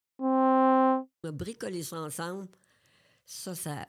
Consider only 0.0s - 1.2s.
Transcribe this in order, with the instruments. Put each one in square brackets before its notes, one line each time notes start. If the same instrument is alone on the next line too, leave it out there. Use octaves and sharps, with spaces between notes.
[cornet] C4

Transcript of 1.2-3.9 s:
a bricolé ça ensemble. Ça, ça,